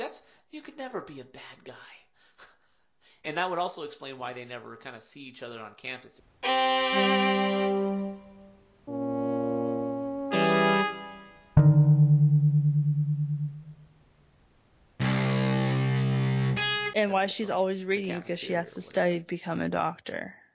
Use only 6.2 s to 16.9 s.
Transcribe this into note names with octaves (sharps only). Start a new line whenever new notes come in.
C4 G4
G3
A#2 C#4
E3 G3 G#4
D3 D#3
C2
G#4